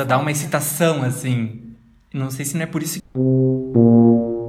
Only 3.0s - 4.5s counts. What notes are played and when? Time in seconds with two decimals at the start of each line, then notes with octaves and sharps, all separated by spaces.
3.16 C3
3.75 A#2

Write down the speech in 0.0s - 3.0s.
dar uma falta. excitação, assim. Não sei se não é por isso